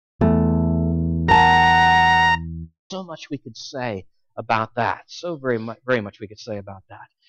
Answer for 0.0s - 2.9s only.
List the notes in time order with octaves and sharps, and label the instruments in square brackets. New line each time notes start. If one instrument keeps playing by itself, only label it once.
[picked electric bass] E2 [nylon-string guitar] A3
[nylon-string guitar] A#4 A5 [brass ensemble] F#5 [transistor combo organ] A#5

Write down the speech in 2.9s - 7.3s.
So much we could say about that. So very much, very much we could say about that.